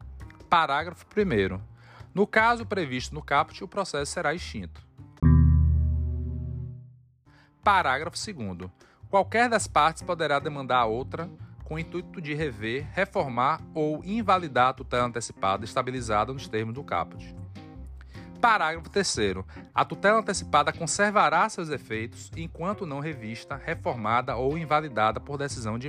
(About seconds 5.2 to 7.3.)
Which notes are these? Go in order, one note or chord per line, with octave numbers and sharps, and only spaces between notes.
D#2 B2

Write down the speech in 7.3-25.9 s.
Parágrafo 2. Qualquer das partes poderá demandar a outra com o intuito de rever, reformar ou invalidar a tutela antecipada estabilizada nos termos do caput. Parágrafo 3. A tutela antecipada conservará seus efeitos enquanto não revista, reformada ou invalidada por decisão de